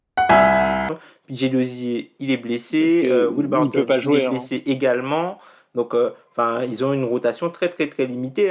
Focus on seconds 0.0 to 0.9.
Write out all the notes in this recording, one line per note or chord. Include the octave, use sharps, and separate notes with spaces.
F#5
C2 E5 G#5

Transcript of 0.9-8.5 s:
Hein. Gédosier, il est blessé, euh, Will Barton, pas jouer, il est hein. blessé également. Donc, euh, enfin, ils ont une rotation très, très, très limitée.